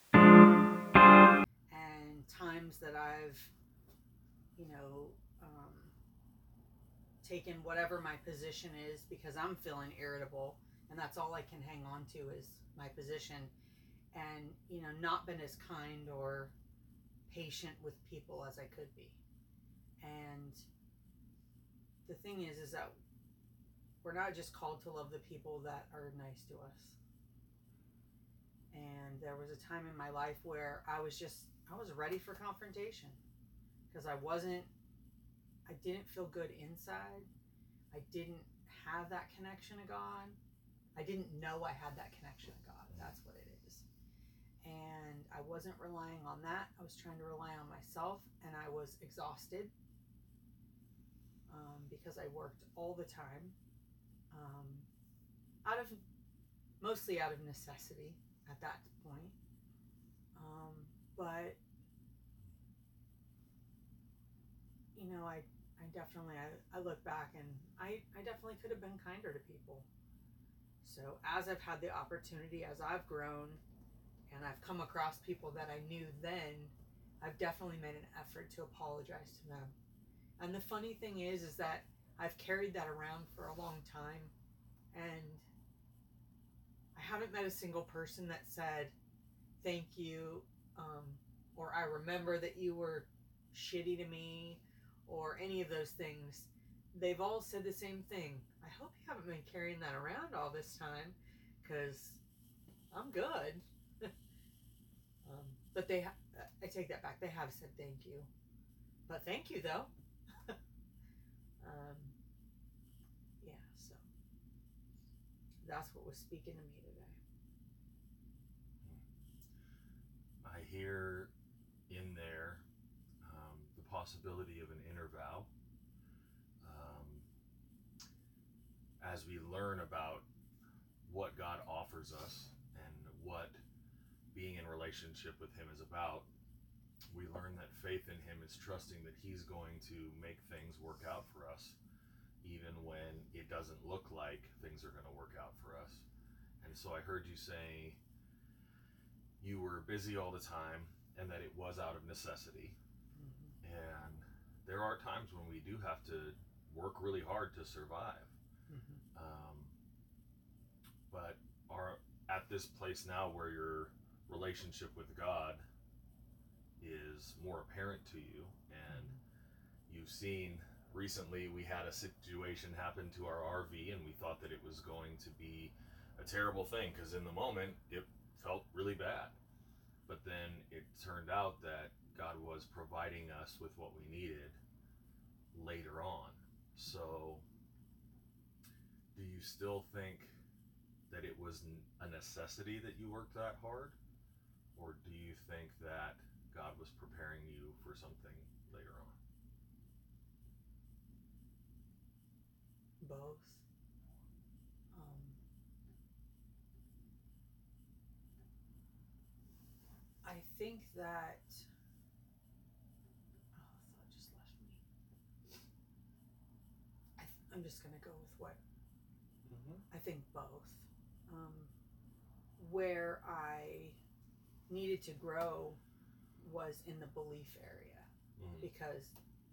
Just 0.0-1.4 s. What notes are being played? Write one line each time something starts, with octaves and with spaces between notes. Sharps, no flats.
F3 G#3 D4
G3 D4 F4 G#4 C5